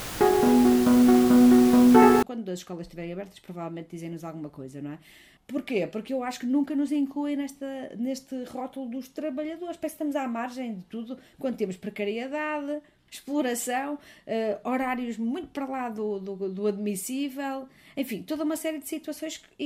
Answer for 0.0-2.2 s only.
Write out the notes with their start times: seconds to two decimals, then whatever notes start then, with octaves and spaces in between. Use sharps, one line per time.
0.21 F#4 G#4
0.43 B3
0.65 F#4
0.87 B3
1.08 F#4
1.30 B3
1.51 F#4
1.73 B3
1.95 F#4 A4
2.02 G#4